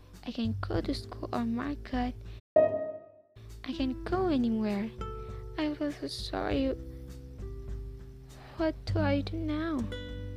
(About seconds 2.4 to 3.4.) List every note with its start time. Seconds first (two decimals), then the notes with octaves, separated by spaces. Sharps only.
2.56 D#5